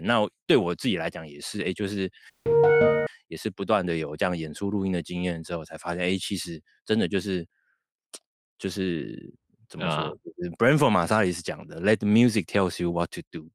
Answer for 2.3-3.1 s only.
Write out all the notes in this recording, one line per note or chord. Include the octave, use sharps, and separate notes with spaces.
D3 A#4
F#5
A#3 D#5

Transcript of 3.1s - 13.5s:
也是不断的有这样演出录音的经验之后，才发现，哎，其实真的就是就是怎么说？就是 Branford 马萨里是讲的，let the music tells you what to do。